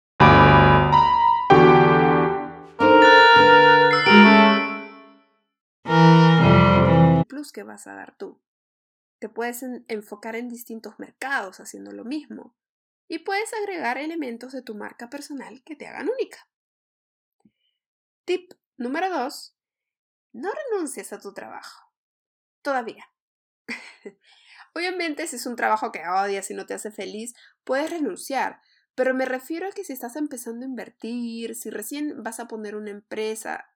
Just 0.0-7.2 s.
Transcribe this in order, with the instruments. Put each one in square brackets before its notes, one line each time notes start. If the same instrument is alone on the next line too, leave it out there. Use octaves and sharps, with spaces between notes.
[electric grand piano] G1 D2 G3 B5 D6 D7
A#5 B5
E2 D3 F#4 G4 G5
[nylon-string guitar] D4 D#4 C5 [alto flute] A4 [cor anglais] A#4
[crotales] F#6 A6
[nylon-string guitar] D3 D4 [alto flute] B4
[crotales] E6 C7
[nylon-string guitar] G#3 G4 [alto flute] F#4 [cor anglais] A#4 [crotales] D7
[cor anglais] A3 [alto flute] C#4
[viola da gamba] E3 A#4
F2 C3 G3
E3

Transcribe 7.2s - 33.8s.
plus que vas a dar tú? Te puedes enfocar en distintos mercados haciendo lo mismo y puedes agregar elementos de tu marca personal que te hagan única. Tip Número dos, no renuncies a tu trabajo. Todavía. Obviamente, si es un trabajo que odias y no te hace feliz, puedes renunciar. Pero me refiero a que si estás empezando a invertir, si recién vas a poner una empresa,